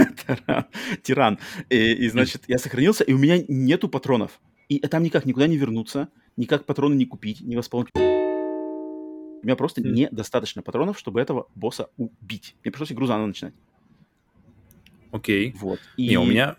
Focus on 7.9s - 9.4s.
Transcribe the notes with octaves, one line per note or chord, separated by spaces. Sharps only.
D#4 F#4 A4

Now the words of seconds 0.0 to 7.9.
Тиран. И, и, значит, я сохранился, и у меня нету патронов. И там никак никуда не вернуться, никак патроны не купить, не восполнить.